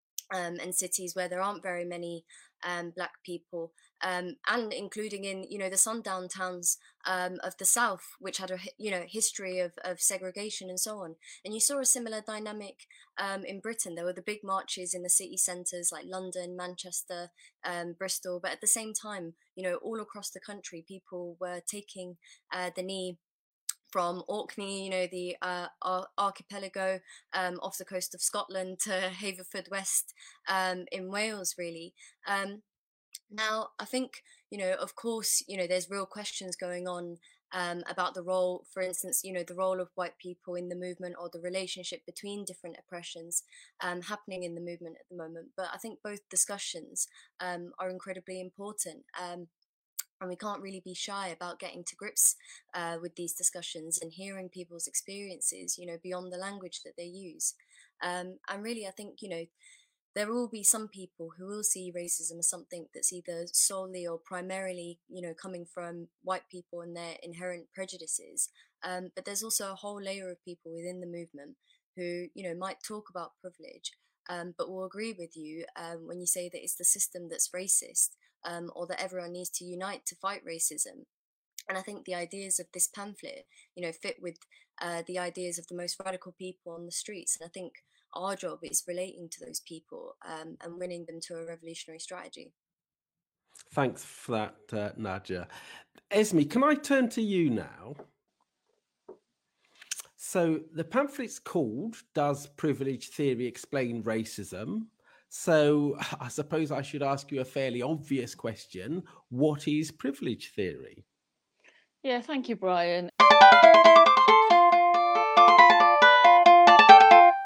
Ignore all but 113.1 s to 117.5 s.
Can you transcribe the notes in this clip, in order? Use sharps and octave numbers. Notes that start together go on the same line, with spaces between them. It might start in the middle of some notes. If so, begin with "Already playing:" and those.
D5 C6
A5
B4 G5
F5
E4 F5
C6
E4 C6
D6
C5 D6
C6
A4 C6
F4 C6
F4
D5
A4
F4 D6
C6
F4 B5
A5
D5
B4
F4
F4
D5 A5
A5
A4 G5
G5
F4